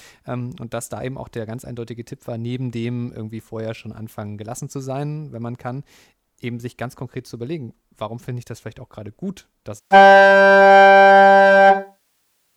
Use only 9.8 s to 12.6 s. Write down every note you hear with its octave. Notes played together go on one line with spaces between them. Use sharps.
G3 G5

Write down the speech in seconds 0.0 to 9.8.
Ähm, und dass da eben auch der ganz eindeutige Tipp war, neben dem irgendwie vorher schon anfangen gelassen zu sein, wenn man kann, eben sich ganz konkret zu überlegen, warum finde ich das vielleicht auch gerade gut, dass